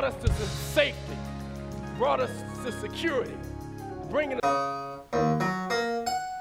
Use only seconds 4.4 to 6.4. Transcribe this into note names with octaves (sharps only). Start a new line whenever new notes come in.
C#3
D#2
F#3
A#3
F#5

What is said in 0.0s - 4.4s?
us to safety, brought us to security, bringing